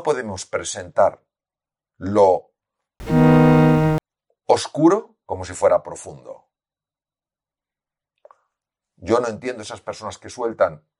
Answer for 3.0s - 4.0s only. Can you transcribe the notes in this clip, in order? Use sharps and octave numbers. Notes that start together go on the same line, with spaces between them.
D#3 B3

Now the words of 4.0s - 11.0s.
oscuro como si fuera profundo. Yo no entiendo esas personas que sueltan